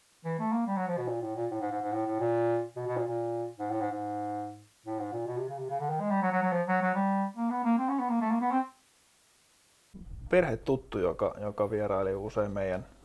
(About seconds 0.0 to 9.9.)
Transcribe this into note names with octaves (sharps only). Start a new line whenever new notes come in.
E3
A3
A#3
G3
F#3
F3
B2
A#2
A2
A#2
A2
G#2
G#2
G#2
A2
A2
A#2
B2
B2
A#2
A#2
G#2
A2
G#2
G#2
A2
G#2
A#2
B2
C3
C#3
C3
C#3
D3
D#3
G#3
G3
F#3
F#3
F#3
F3
F#3
F#3
G3
A#3
B3
A#3
C4
C#4
B3
A#3
A3
A#3
B3
C4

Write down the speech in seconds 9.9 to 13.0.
perhetuttu, joka, joka vieraili usein meidän,